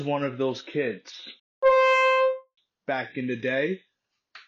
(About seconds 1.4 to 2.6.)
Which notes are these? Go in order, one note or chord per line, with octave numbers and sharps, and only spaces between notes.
C5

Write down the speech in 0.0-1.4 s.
one of those kids